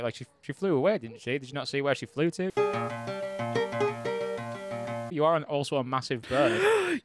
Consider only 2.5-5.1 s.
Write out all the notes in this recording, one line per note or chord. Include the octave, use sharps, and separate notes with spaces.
G3 G#4
A#2
A#2
G3
G3
A#2
G3 A#4
A#2
G#4
A#2
G3 A#4
G3
A#2
G3
A#2
A#2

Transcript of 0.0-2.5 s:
it, like she, she flew away, didn't she? Did you not see where she flew to?